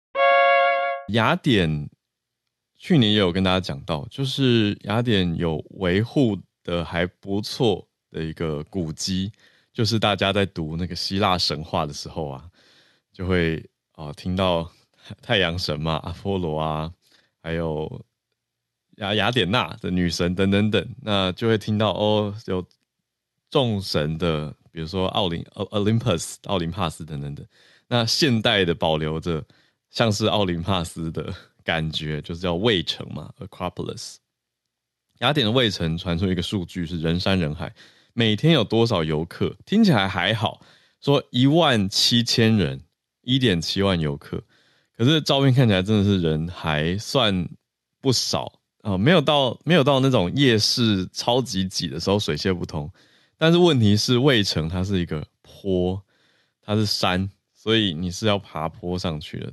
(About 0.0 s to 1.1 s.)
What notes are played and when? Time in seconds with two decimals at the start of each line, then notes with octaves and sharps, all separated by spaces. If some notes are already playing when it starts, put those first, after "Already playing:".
0.16 C#5 F5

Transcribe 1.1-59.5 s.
雅典去年也有跟大家讲到，就是雅典有维护的还不错的一个古迹，就是大家在读那个希腊神话的时候啊，就会。哦，听到太阳神嘛，阿波罗啊，还有雅雅典娜的女神等等等，那就会听到哦，有 众神的，比如说奥林、奥 Olympus、奥林帕斯等等等。那现代的保留着像是奥林帕斯的 感觉，就是叫卫城嘛，Acropolis。雅典的卫城传出一个数据是人山人海，每天有多少游客？听起来还好，说一万七千人。一点七万游客，可是照片看起来真的是人还算不少啊，没有到没有到那种夜市超级挤的时候水泄不通。但是问题是，渭城它是一个坡，它是山，所以你是要爬坡上去的。